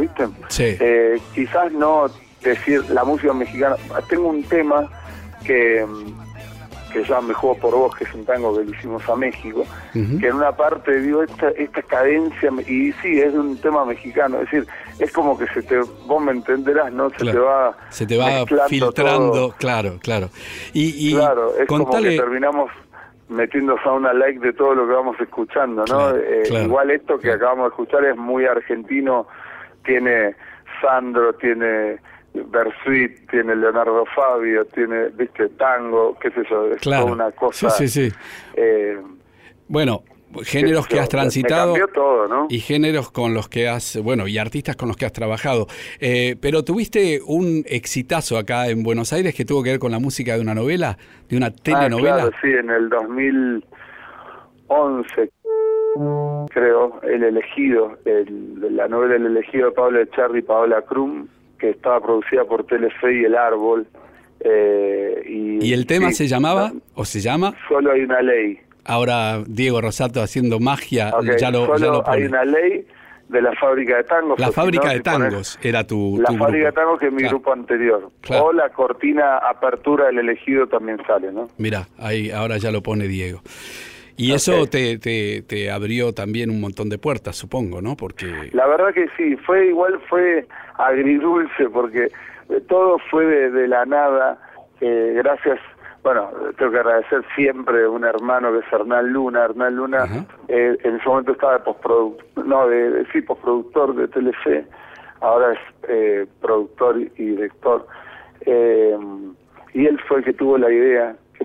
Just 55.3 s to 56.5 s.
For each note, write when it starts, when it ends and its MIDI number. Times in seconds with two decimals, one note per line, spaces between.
55.47 55.94 69
55.96 56.43 50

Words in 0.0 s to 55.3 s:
¿viste? Sí. Eh, quizás no decir la música mexicana. Tengo un tema que, que se llama Me Juego por Vos, que es un tango que le hicimos a México, que en una parte digo, esta, esta cadencia, y sí, es un tema mexicano, es decir, es como que se te, vos me entenderás, ¿no? Se Claro. te va Se te va filtrando, todo. claro, claro. Y, y Claro, es como que terminamos metiendo a una like de todo lo que vamos escuchando, ¿no? Claro, Eh, claro, igual esto que claro. acabamos de escuchar es muy argentino, tiene Sandro, tiene Bersuit, tiene Leonardo Fabio, tiene, viste, tango, qué sé yo, es Claro. toda una cosa. Sí, sí, sí. eh, bueno, géneros que has transitado todo, ¿no? y géneros con los que has, bueno, y artistas con los que has trabajado. Eh, pero tuviste un exitazo acá en Buenos Aires que tuvo que ver con la música de una novela, de una Ah, telenovela. claro, sí, en el 2011